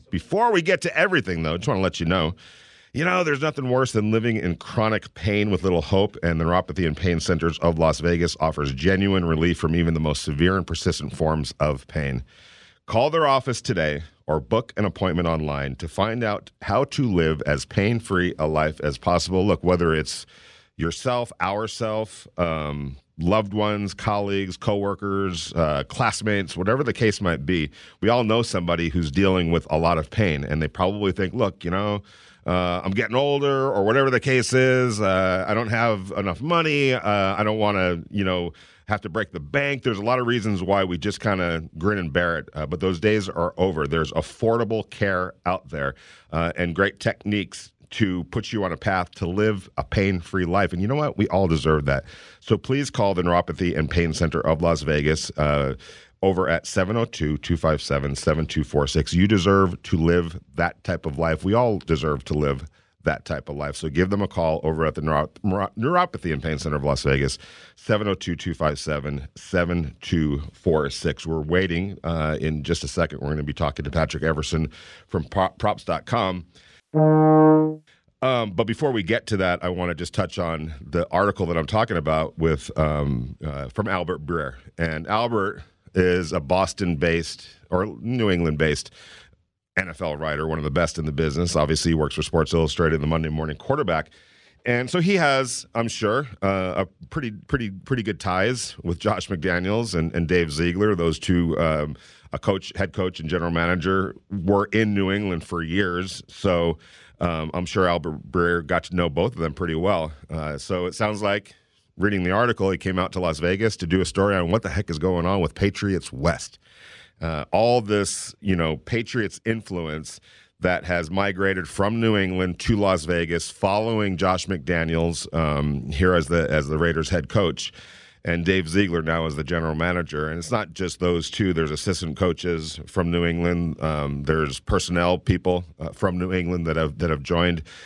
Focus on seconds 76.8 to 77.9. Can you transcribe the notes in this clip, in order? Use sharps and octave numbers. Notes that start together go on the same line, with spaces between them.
D#3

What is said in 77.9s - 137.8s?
Um, but before we get to that, I want to just touch on the article that I'm talking about with um, uh, from Albert Breer. And Albert is a Boston based or New England based NFL writer, one of the best in the business. Obviously, he works for Sports Illustrated, the Monday Morning Quarterback. And so he has, I'm sure, uh, a pretty, pretty, pretty good ties with Josh McDaniels and, and Dave Ziegler. Those two, um, a coach, head coach, and general manager, were in New England for years. So um, I'm sure Albert Breer got to know both of them pretty well. Uh, so it sounds like reading the article, he came out to Las Vegas to do a story on what the heck is going on with Patriots West. Uh, all this, you know, Patriots influence that has migrated from New England to Las Vegas, following Josh McDaniels um, here as the as the Raiders head coach and Dave Ziegler now is the general manager. And it's not just those two. There's assistant coaches from New England. Um, there's personnel people uh, from New England that have that have joined.